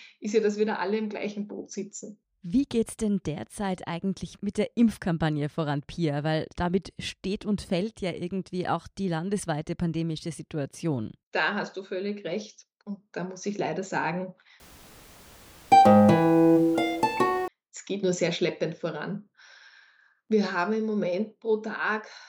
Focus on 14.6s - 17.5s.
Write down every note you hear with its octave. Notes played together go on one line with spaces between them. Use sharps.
G5
G#2
E3
F5
A5
F#4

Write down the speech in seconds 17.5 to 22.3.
es geht nur sehr schleppend voran. Wir haben im Moment pro Tag